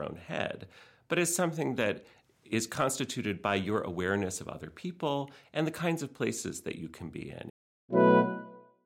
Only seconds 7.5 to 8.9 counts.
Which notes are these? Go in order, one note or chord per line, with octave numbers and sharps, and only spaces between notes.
B2 F#3 A3 E4 B4